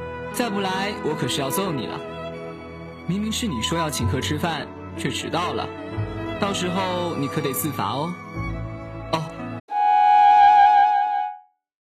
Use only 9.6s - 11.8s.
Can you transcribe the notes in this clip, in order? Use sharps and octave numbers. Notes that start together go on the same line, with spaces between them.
F#5 G#5